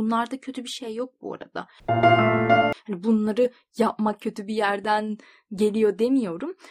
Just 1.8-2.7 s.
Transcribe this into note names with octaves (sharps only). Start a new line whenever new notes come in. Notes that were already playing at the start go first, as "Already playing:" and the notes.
A#2 F5
A#2 F5
A3 E5
A3
D4 F5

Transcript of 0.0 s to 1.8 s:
Bunlarda kötü bir şey yok bu arada.